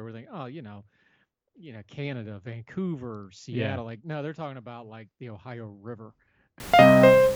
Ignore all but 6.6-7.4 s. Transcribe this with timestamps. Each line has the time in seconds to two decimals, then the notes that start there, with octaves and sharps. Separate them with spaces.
6.73 F5
6.79 C3 G3 C4 D#5
7.03 C5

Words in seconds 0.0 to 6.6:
We're thinking, oh, you know, you know, Canada, Vancouver, Seattle. Like, no, they're talking about like the Ohio River.